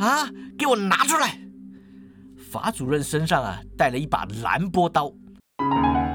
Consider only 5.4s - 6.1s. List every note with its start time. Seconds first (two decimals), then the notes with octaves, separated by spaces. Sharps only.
5.59 C#3 B5
5.71 A#5
5.76 D#2
5.84 G#5
5.95 F#5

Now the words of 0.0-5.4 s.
啊，给我拿出来！”法主任身上啊，带了一把蓝波刀。